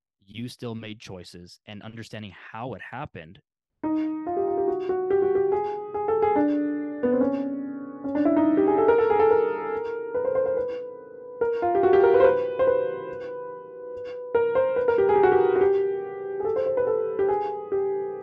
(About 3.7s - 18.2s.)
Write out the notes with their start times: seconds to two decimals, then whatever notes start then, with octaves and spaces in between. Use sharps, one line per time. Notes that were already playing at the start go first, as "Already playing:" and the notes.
3.83 D#4
4.26 F4
4.37 G4
4.48 F4
4.58 G4
4.68 F#4
4.89 F#4
5.10 G4
5.22 F#4
5.35 G4
5.52 G#4
5.94 G#4
6.08 A4
6.22 G#4
6.36 D4
7.03 B3
7.12 C4
7.21 C#4
8.04 C#4
8.15 D4
8.25 E4
8.36 D#4
8.57 G4
8.67 G#4
8.78 A4
8.88 A#4
8.98 A4
9.10 G#4
9.19 A4
9.31 A#4
10.14 B4
10.25 C5
10.35 C5
10.46 C5
10.57 B4
11.41 A#4
11.62 F4
11.75 G4
11.83 F#4
11.93 G4
12.03 A#4
12.14 B4
12.20 C5
12.24 B4
12.59 C5
12.67 B4
14.35 A#4
14.55 C5
14.76 B4
14.88 A#4
14.98 G4
15.09 G#4
15.16 G4
15.23 F#4
15.32 G4
15.56 F#4
15.61 G4
16.40 G#4
16.45 A4
16.56 C5
16.66 C5
16.77 B4
16.87 A4
17.19 G4
17.29 G#4
17.72 G4